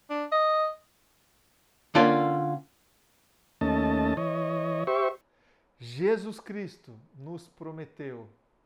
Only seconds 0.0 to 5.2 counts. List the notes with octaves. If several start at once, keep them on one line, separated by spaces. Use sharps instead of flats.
D4
D#5
D3 A#3 C#4 F4 D5
D#2 A3 C#4 D#5 A5
E3 C#5 D#5
G4 C5 E5 C#6